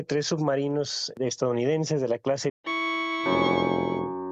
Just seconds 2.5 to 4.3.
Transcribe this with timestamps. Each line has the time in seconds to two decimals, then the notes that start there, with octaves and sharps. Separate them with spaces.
2.66 E4 C#6
3.26 F1 F#2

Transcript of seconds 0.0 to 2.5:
tres submarinos estadounidenses de la clase